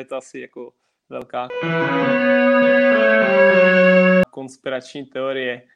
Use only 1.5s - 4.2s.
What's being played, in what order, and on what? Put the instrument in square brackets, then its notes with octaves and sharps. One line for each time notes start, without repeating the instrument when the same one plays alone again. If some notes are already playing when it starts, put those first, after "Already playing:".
Already playing: [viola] B4
[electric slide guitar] E3
C#3
[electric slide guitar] B3 [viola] C#5
[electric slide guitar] B3
A3
[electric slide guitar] G3 [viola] C#5
[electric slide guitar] F#3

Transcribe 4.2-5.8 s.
konspirační teorie.